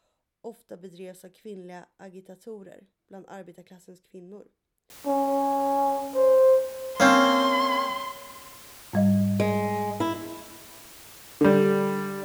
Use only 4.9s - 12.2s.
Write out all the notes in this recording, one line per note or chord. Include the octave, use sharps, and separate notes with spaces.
C#4
C5
A#3 C4 C#4 F5 C6
G#2 G3 D#5
G#3
E4
D3 G3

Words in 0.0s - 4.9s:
ofta bedrevs av kvinnliga agitatorer bland arbetarklassens kvinnor.